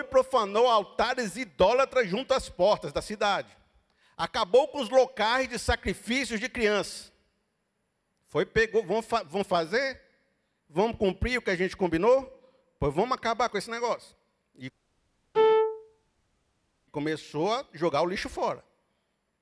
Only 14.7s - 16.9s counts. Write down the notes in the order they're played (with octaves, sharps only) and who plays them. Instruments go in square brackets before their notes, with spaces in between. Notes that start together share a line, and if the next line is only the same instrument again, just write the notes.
[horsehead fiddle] A4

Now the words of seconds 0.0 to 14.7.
profanou altares idólatras junto às portas da cidade. Acabou com os locais de sacrifícios de crianças. Foi, pegou, vamos, fa vamos fazer? Vamos cumprir o que a gente combinou? Pois vamos acabar com esse negócio. E